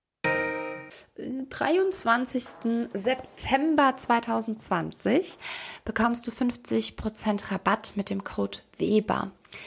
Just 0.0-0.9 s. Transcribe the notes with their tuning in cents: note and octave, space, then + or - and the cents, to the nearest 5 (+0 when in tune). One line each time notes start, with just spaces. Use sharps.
C4 +0 D#4 +0 A#4 +0